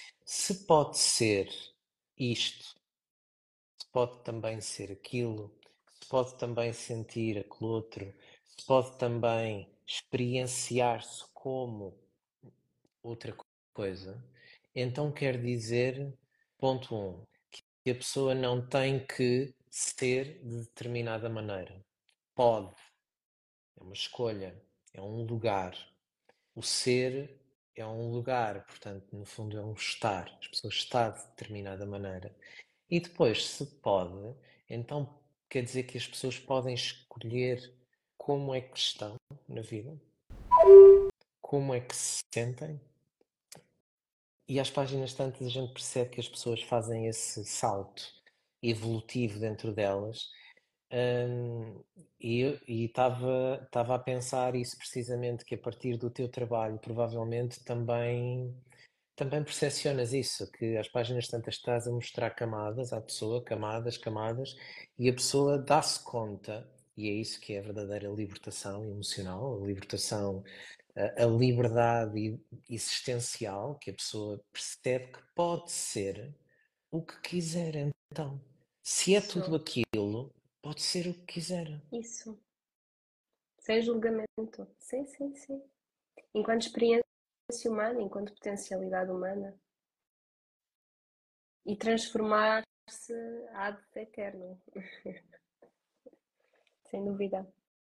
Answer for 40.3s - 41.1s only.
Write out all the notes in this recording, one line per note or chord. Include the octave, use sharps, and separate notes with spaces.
B5
E5
G4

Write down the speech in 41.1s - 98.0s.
como é que se sentem. E às páginas tantas a gente percebe que as pessoas fazem esse salto evolutivo dentro delas. Um, e estava a pensar isso precisamente, que a partir do teu trabalho provavelmente também também percepcionas isso, que as páginas tantas estás a mostrar camadas à pessoa, camadas, camadas, e a pessoa dá-se conta, e é isso que é a verdadeira libertação emocional, a libertação, a, liberdade existencial, que a pessoa percebe que pode ser o que quiser então. Se é Isso. tudo aquilo, pode ser o que quiser. Isso. Sem julgamento. Sim, sim, sim. Enquanto experiência humana, enquanto potencialidade humana. E transformar-se ad eterno. Sem dúvida.